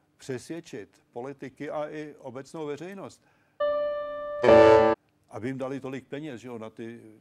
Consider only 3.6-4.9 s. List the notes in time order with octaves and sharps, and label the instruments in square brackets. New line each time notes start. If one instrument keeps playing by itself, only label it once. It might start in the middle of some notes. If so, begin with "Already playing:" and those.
Already playing: [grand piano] D5
[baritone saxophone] B2
[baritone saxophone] A2 [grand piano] D5